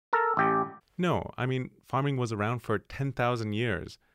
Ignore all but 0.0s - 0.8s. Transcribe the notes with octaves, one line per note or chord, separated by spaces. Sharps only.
A4 A#4
A1 G4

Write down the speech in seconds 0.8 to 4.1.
No, I mean, farming was around for 10,000 years,